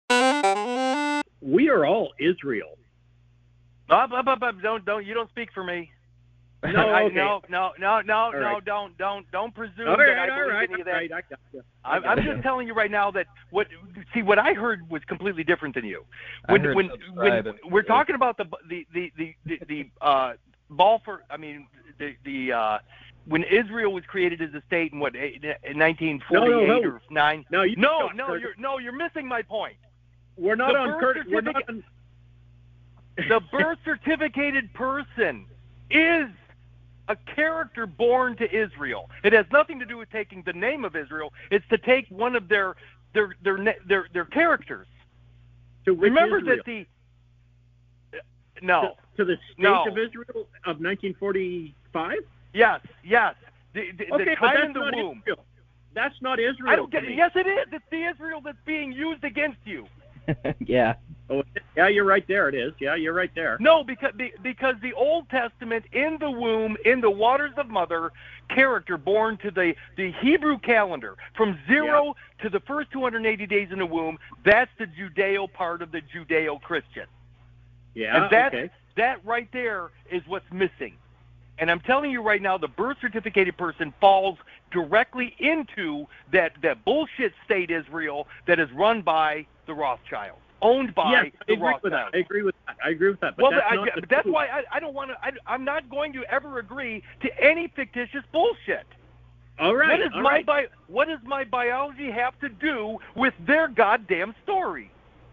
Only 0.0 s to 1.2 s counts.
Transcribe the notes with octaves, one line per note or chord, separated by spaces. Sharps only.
B3
C4
D4
G3
G#3
B3
C4
D4